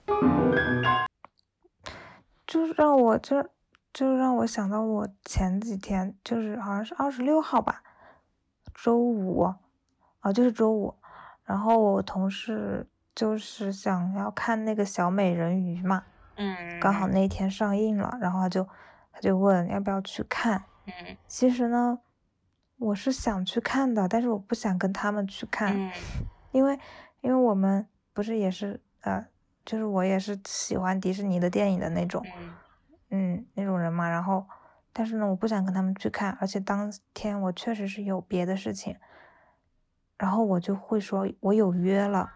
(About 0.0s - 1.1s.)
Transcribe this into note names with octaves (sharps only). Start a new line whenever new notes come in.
G#4 D6
E2 D3 F3
C3 D#3 B3
G6 G#6
B2
F#5 C6 G#6 F7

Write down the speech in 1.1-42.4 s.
就是让我就就让我想到我前几天就是好像是二十六号吧，周五啊，就是周五，然后我同事就是想要看那个小美人鱼嘛，嗯，刚好那天上映了，然后他就他就问要不要去看。嗯其实呢，我是想去看的，但是我不想跟他们去看，嗯因为因为我们不是也是呃，就是我也是喜欢迪士尼的电影的那种，嗯嗯，那种人嘛。然后，但是呢，我不想跟他们去看，而且当天我确实是有别的事情，然后我就会说我有约了。